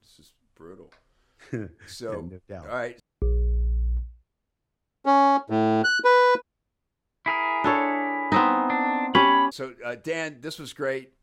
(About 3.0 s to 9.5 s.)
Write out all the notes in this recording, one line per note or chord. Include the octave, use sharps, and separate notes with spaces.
A#1
C#4
A2
F#6
B4
E4 G#4 A#4
D4 A4 C#5
B3 C4 D#4
D4
C#4 G4 C#5 B5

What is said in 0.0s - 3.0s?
This is brutal. So, no all right.